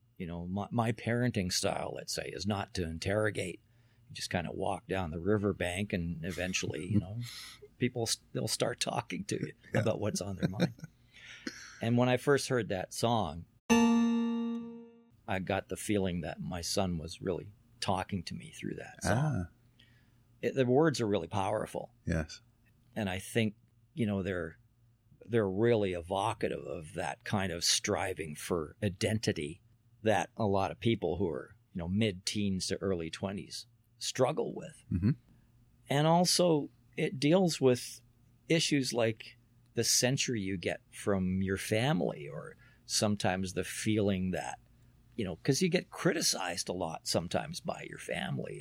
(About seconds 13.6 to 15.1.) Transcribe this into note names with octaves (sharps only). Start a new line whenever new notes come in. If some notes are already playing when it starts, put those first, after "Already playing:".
A#3 A5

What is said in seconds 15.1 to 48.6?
I got the feeling that my son was really talking to me through that song. Ah. It, the words are really powerful. Yes. And I think, you know, they're they're really evocative of that kind of striving for identity that a lot of people who are, you know, mid-teens to early 20s struggle with. Mm-hmm. And also it deals with issues like the censure you get from your family or sometimes the feeling that you know, because you get criticized a lot sometimes by your family.